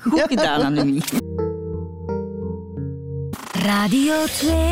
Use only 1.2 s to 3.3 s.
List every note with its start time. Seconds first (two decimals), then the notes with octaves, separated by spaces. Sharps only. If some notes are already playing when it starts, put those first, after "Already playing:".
Already playing: F2 E3 G3 A#4
1.39 E3 A4
1.73 F2
2.09 G3 A#4
2.42 F2
2.77 C#3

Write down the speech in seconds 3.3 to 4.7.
Radio 2.